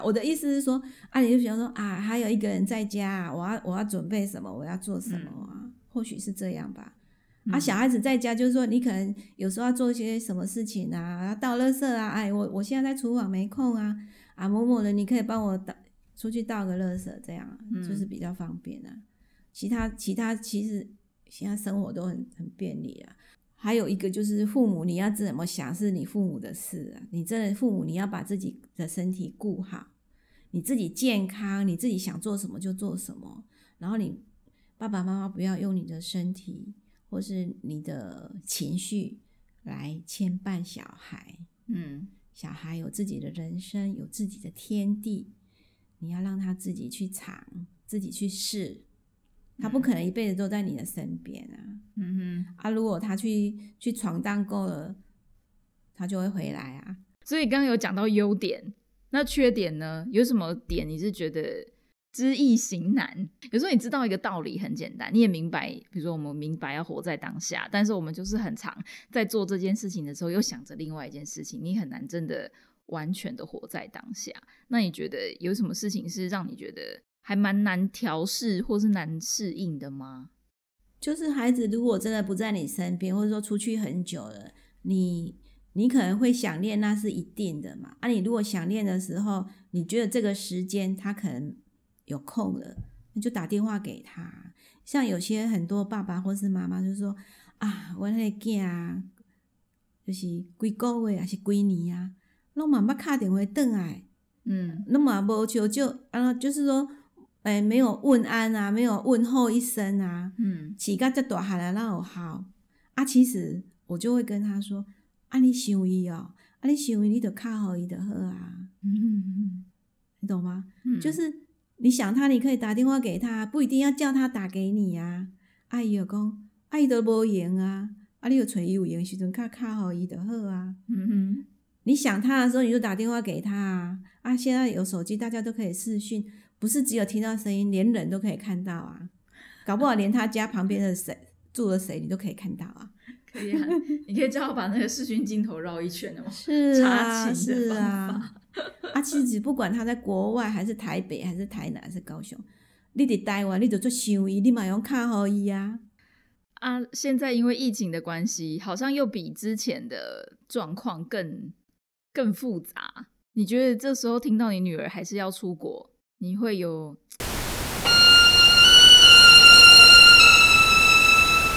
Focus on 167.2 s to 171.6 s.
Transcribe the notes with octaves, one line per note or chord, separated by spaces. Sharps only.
F6
F#6
F6
E6